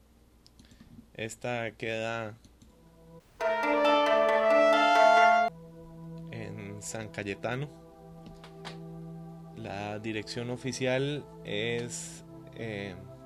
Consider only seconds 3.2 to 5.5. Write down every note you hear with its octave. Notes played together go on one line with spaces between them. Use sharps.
A3 A#4
D4
D5
A4
A3 D5
A3
E5
D4
A4 F5
A3
A3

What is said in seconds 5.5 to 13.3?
en San Cayetano. La dirección oficial es eh,